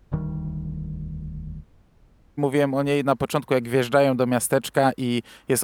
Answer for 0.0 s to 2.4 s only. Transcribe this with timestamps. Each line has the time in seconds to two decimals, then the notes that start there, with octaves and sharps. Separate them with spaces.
0.12 E1 D2 D#3 G3